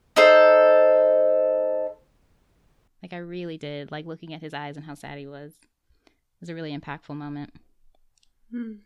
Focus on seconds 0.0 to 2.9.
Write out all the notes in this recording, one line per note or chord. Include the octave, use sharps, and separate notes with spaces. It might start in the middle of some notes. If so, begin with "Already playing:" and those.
D#4 A4 C5